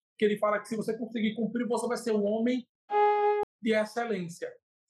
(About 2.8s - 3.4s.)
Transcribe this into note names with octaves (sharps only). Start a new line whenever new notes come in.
G#4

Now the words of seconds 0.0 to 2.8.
que ele fala que se você conseguir cumprir, você vai ser um homem